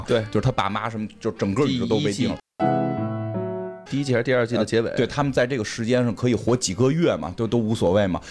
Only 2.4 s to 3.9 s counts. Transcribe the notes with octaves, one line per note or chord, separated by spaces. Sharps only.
C3 E3 G#3 E5 F#5
A2
F#3